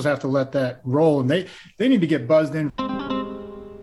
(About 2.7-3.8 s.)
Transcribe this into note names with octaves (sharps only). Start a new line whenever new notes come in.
G#3 C4
G3 C4
C#4
G#3 C4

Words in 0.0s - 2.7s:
have to let that roll, and they they need to get buzzed in